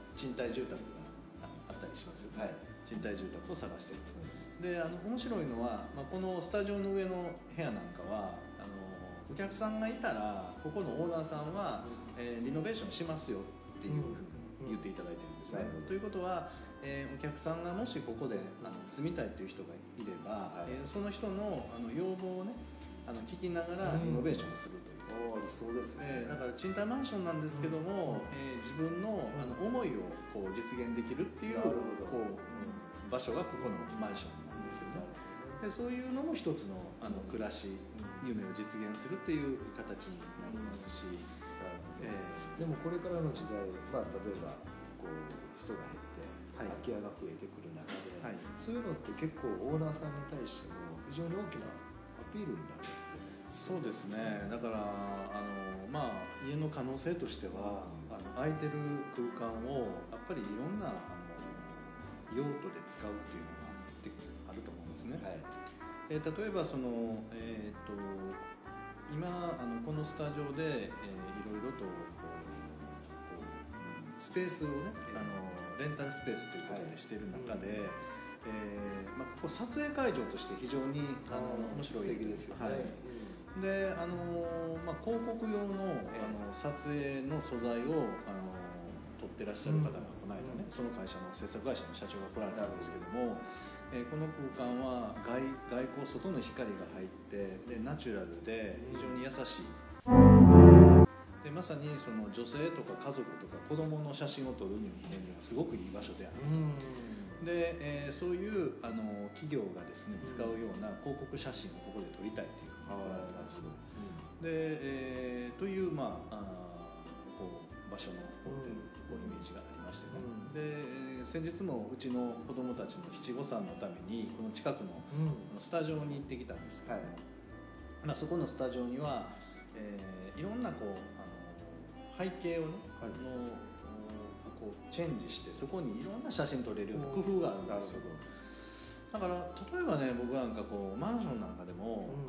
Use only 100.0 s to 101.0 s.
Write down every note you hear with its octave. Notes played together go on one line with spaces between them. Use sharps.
G1 D3 B3 C4
F2 D3 F3 F#3